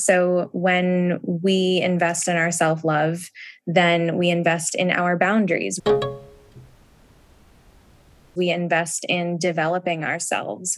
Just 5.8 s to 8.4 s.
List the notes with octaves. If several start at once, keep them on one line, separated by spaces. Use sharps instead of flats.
C#3 G#3 C#5
C#5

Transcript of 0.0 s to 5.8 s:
So when we invest in our self love, then we invest in our boundaries.